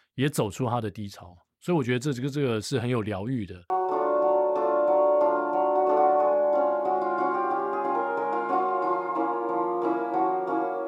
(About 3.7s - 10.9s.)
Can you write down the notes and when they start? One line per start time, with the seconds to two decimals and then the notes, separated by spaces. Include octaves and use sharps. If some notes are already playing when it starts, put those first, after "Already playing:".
Already playing: F#3 F#4
3.88 A3 D4 F4
4.22 F#3
4.55 A3 D4 F4
4.88 F#3
5.20 A3 D4 F4
5.53 F#3
5.75 F#4
5.87 A3 D4 F4
5.97 F#4
6.20 G#3
6.53 C#4 F4
6.85 G#3 F#4
7.01 F4
7.18 C#4 F4 F#4
7.34 G4
7.50 G#3 G4
7.73 G#4
7.84 C#4 F4
7.95 A#4
8.17 G#3 A#4
8.33 F4
8.49 C#4 F4 F#4
8.82 F3 F4
9.15 A#3 C#4 E4
9.49 F3
9.82 A#3 C#4 E4
10.14 F3 F#4
10.47 A#3 C#4 E4